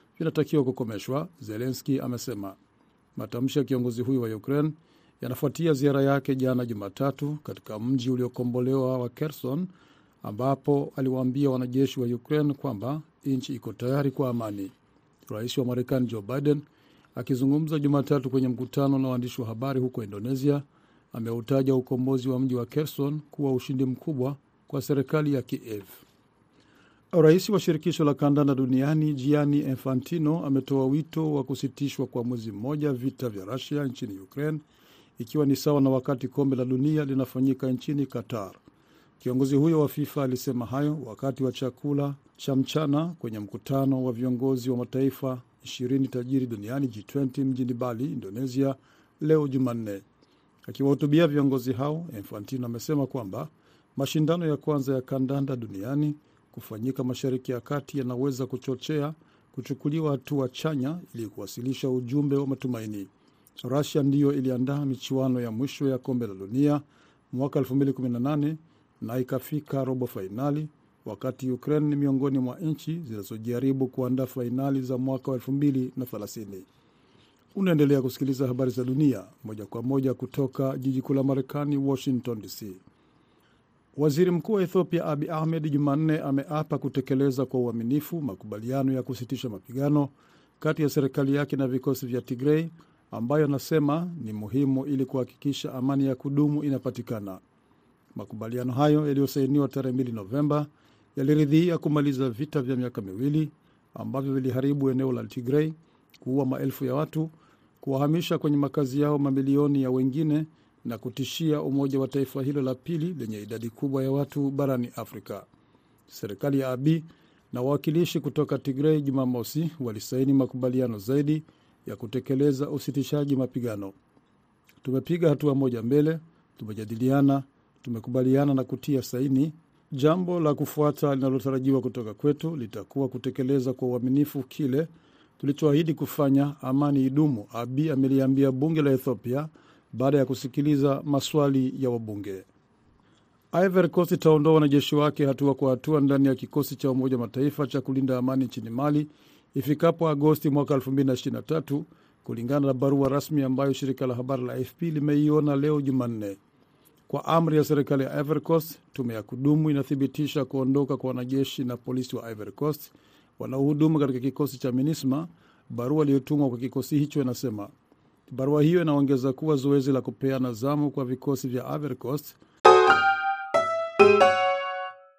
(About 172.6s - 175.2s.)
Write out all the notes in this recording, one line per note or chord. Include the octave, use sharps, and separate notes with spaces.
F#4 A4 C5 G#5 D#6
G5 F6
E5
G#3 G4 E6 D#7
C#5 F#5